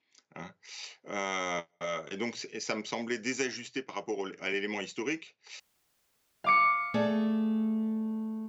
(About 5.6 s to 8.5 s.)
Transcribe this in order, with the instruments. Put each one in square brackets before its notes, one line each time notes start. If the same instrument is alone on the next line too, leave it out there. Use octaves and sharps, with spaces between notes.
[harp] F5 D6 C#7
[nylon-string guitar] A3 G#4 D5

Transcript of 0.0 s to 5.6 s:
Hein. Euh, et donc, ça me semblait désajusté par rapport à l'élément historique,